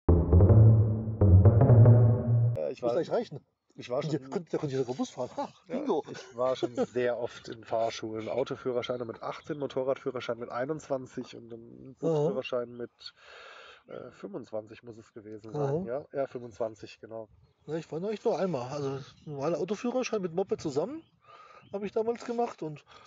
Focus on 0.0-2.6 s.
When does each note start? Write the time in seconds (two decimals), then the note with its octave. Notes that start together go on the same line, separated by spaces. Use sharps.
0.09 E2
0.33 F2
0.40 G2
0.49 A2
1.21 G2
1.29 F2
1.37 G2
1.45 A2
1.61 C3
1.69 A#2
1.77 A2
1.85 A#2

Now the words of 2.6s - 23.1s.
äh, ich Muss war- gleich reichen. Ich war schon, der konnte, konnte sogar Bus fahren. Ach, ja, Bingo. ich war schon sehr oft in Fahrschulen. Autoführerschein mit 18, Motorradführerschein mit 21 und dann Busführerschein mit äh, 25 muss es gewesen sein. Mhm. Ja, ja, 25, genau. Ja, ich war nur echt nur einmal. Also normaler Autoführerschein mit Moped zusammen habe ich damals gemacht und